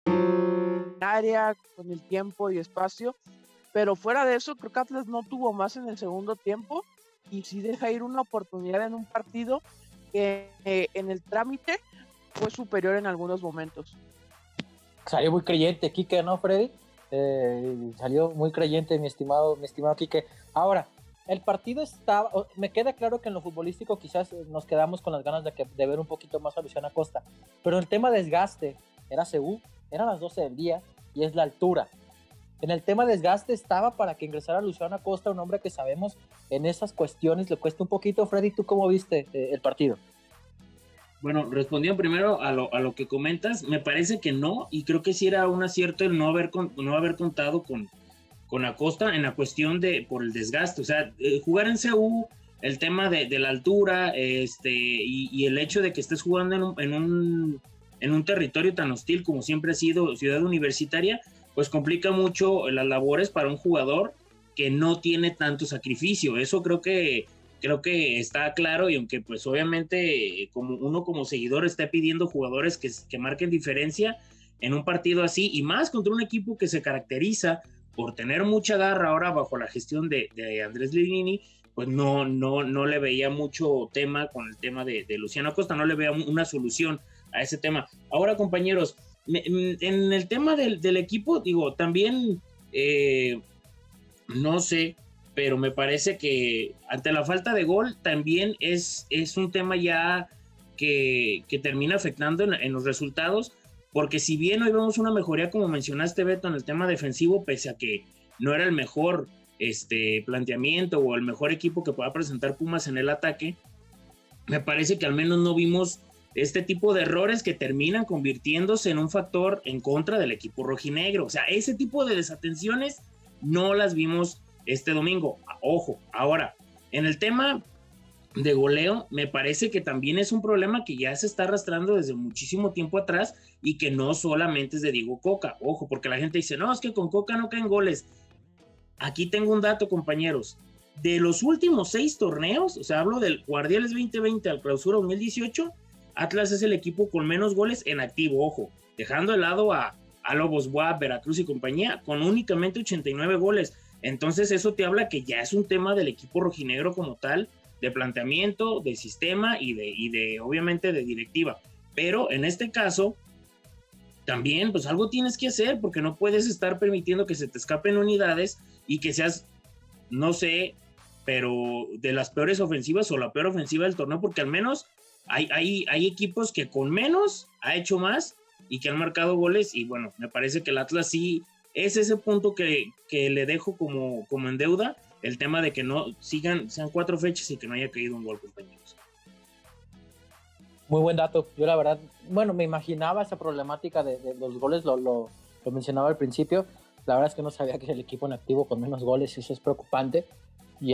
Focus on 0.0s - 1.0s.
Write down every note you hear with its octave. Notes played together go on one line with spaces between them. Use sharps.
F3 F#3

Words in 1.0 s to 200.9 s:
área, con el tiempo y espacio. Pero fuera de eso, creo que Atlas no tuvo más en el segundo tiempo y sí deja ir una oportunidad en un partido eh, en el trámite fue superior en algunos momentos. Salió muy creyente Quique, ¿no, Freddy? Eh, salió muy creyente, mi estimado, mi estimado Quique. Ahora, el partido estaba, me queda claro que en lo futbolístico quizás nos quedamos con las ganas de, que, ver un poquito más a Luciana Costa, pero el tema desgaste era Seúl, eran las 12 del día y es la altura. En el tema desgaste estaba para que ingresara Luciano Acosta, un hombre que sabemos en esas cuestiones le cuesta un poquito. Freddy, ¿tú cómo viste eh, el partido? Bueno, respondiendo primero a lo, a lo, que comentas, me parece que no, y creo que sí era un acierto el no haber, no haber contado con, con Acosta en la cuestión de por el desgaste. O sea, eh, jugar en CU, el tema de, la altura, este, y, el hecho de que estés jugando en un, en un, en un territorio tan hostil como siempre ha sido ciudad universitaria, pues complica mucho las labores para un jugador que no tiene tanto sacrificio. Eso creo que creo que está claro y aunque pues obviamente como uno como seguidor está pidiendo jugadores que, que marquen diferencia en un partido así y más contra un equipo que se caracteriza por tener mucha garra ahora bajo la gestión de, Andrés Linini, pues no, no, no le veía mucho tema con el tema de, de Luciano Acosta, no le veía una solución a ese tema. Ahora compañeros, en el tema del, equipo, digo, también eh, no sé, pero me parece que ante la falta de gol también es, es un tema ya que, termina afectando en, los resultados, porque si bien hoy vemos una mejoría, como mencionaste Beto, en el tema defensivo, pese a que no era el mejor este, planteamiento o el mejor equipo que pueda presentar Pumas en el ataque, me parece que al menos no vimos este tipo de errores que terminan convirtiéndose en un factor en contra del equipo rojinegro. O sea, ese tipo de desatenciones no las vimos este domingo. Ojo, ahora, en el tema de goleo, me parece que también es un problema que ya se está arrastrando desde muchísimo tiempo atrás y que no solamente es de Diego Coca. Ojo, porque la gente dice, no, es que con Coca no caen goles. Aquí tengo un dato, compañeros. De los últimos seis torneos, o sea, hablo del Guardiales 2020 al Clausura 2018, Atlas es el equipo con menos goles en activo, ojo, dejando de lado a, a Lobos Veracruz y compañía, con únicamente 89 goles. Entonces eso te habla que ya es un tema del equipo rojinegro como tal, de planteamiento, de sistema y de, y de obviamente de directiva. Pero en este caso, también pues algo tienes que hacer porque no puedes estar permitiendo que se te escapen unidades y que seas, no sé, pero de las peores ofensivas o la peor ofensiva del torneo, porque al menos hay, hay, equipos que con menos ha hecho más y que han marcado goles y bueno, me parece que el Atlas sí es ese punto que, le dejo como, como en deuda, el tema de que no sigan, sean cuatro fechas y que no haya caído un gol, compañeros. Muy buen dato. Yo la verdad, bueno, me imaginaba esa problemática de, los goles, lo, lo, mencionaba al principio. La verdad es que no sabía que el equipo en activo con menos goles, eso es preocupante y